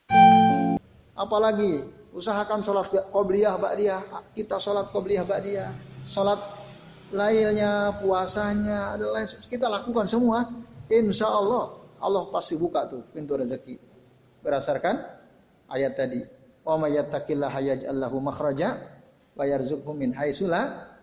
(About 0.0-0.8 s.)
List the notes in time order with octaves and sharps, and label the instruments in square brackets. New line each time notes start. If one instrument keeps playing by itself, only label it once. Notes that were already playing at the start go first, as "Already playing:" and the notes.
[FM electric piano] A2 F3 A3 [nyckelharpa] G5
[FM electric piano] F3 A3 C#4 F4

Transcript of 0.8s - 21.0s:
Apalagi usahakan sholat qobliyah ba'diyah. Kita sholat qobliyah ba'diyah. Sholat lailnya, puasanya, ada lain kita lakukan semua, insya Allah Allah pasti buka tuh pintu rezeki. Berdasarkan ayat tadi, wa may yattaqillaha yaj'al lahu makhraja wa yarzuqhu min haitsu la.